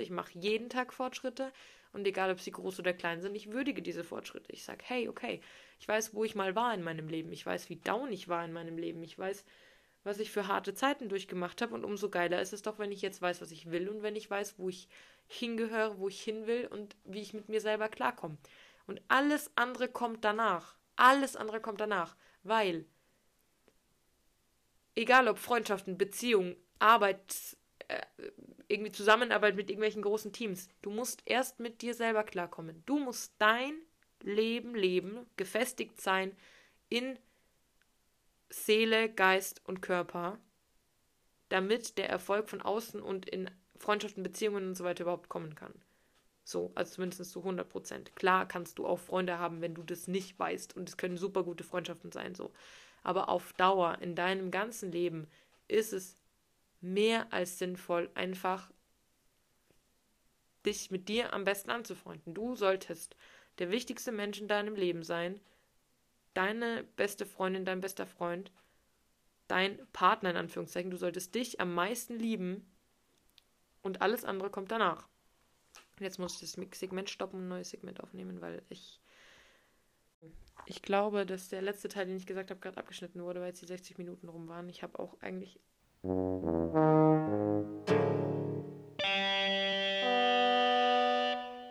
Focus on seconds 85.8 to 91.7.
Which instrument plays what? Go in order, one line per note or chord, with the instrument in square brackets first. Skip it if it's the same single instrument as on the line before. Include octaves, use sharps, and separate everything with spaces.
[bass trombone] F#2
E2
D#3
G#2
[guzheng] A2 D3 F3 F#3 G#3 A#3
[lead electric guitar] D5 G5
[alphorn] B3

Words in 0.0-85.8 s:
Ich mache jeden Tag Fortschritte und egal, ob sie groß oder klein sind, ich würdige diese Fortschritte. Ich sage, hey, okay, ich weiß, wo ich mal war in meinem Leben. Ich weiß, wie down ich war in meinem Leben. Ich weiß, was ich für harte Zeiten durchgemacht habe. Und umso geiler ist es doch, wenn ich jetzt weiß, was ich will und wenn ich weiß, wo ich hingehöre, wo ich hin will und wie ich mit mir selber klarkomme. Und alles andere kommt danach. Alles andere kommt danach. Weil, egal ob Freundschaften, Beziehungen, Arbeit, äh, irgendwie Zusammenarbeit mit irgendwelchen großen Teams, du musst erst mit dir selber klarkommen. Du musst dein Leben leben, gefestigt sein in Seele, Geist und Körper, damit der Erfolg von außen und in Freundschaften, Beziehungen und so weiter überhaupt kommen kann. So, also zumindest zu 100 Prozent. Klar kannst du auch Freunde haben, wenn du das nicht weißt und es können super gute Freundschaften sein, so. Aber auf Dauer in deinem ganzen Leben ist es mehr als sinnvoll, einfach dich mit dir am besten anzufreunden. Du solltest der wichtigste Mensch in deinem Leben sein, deine beste Freundin, dein bester Freund, dein Partner in Anführungszeichen. Du solltest dich am meisten lieben und alles andere kommt danach. Jetzt muss ich das Segment stoppen und ein neues Segment aufnehmen, weil ich. Ich glaube, dass der letzte Teil, den ich gesagt habe, gerade abgeschnitten wurde, weil jetzt die 60 Minuten rum waren. Ich habe auch eigentlich,